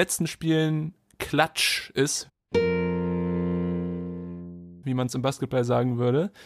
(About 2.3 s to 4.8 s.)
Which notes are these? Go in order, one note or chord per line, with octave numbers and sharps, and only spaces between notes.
F2 A#4